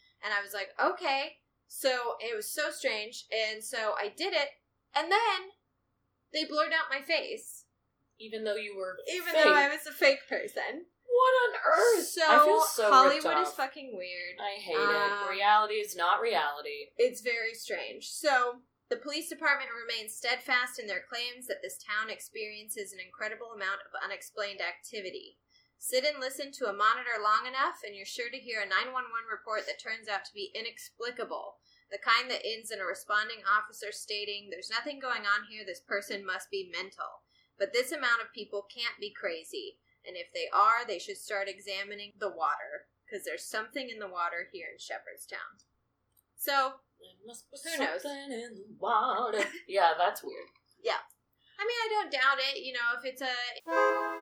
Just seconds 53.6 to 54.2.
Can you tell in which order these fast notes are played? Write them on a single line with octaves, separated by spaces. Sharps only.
E4 C5 G#4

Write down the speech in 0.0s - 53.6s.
And I was like, okay. So it was so strange. And so I did it. And then they blurred out my face. Even though you were Even fake. though I was a fake person. What on earth? So, I feel so ripped Hollywood is fucking weird. I hate Um, it. Reality is not reality. It's very strange. So, the police department remains steadfast in their claims that this town experiences an incredible amount of unexplained activity. Sit and listen to a monitor long enough, and you're sure to hear a 911 report that turns out to be inexplicable. The kind that ends in a responding officer stating, There's nothing going on here, this person must be mental. But this amount of people can't be crazy, and if they are, they should start examining the water, because there's something in the water here in Shepherdstown. So, There must be Who knows? in the water. yeah, that's weird. Yeah. I mean, I don't doubt it. You know, if it's a